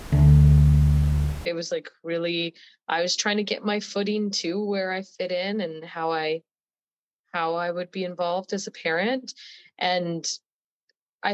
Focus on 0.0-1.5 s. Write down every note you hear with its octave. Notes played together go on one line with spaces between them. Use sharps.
D2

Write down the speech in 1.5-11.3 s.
It was like really i was trying to get my footing to where i fit in and how i how i would be involved as a parent. And i